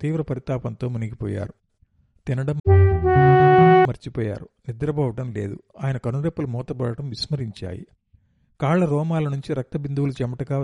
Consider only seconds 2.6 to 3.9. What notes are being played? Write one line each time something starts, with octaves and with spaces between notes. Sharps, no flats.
F#2 G4
E2
F#4
C#3
D3
E3